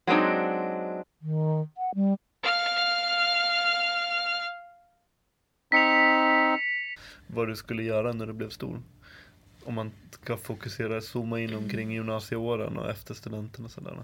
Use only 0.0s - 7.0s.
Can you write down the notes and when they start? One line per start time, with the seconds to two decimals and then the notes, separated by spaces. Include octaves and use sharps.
0.07 F#3 G#3 C4 D4 D#4
1.22 D#3
1.77 F#5
1.95 G3
2.43 F5 F6
5.72 C4 D#4 B6 C#7 F7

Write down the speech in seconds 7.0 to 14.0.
vad du skulle göra när du blev stor? Om man ska fokusera, zooma in omkring gymnasieåren och efter studenten och sådär.